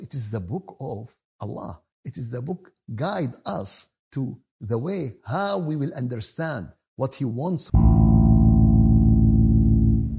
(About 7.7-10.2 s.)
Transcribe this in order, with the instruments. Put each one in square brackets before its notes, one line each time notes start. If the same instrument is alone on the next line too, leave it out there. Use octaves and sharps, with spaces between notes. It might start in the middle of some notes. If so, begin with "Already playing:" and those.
[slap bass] A1 D2 A#2